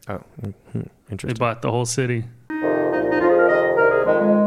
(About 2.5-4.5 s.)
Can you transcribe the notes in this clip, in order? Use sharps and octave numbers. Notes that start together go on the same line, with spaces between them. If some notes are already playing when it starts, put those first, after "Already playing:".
Already playing: D#4
F2 C3 D#3
C2 A#2 F3 D#4
D#4
F2 F3 F4
G#4
A#4
F2 C3 D#3 D#5
C2 C3 D#3 A#4
G#4
F2 D#3 G#3
G#3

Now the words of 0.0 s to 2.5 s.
Oh, hmm, They bought the whole city.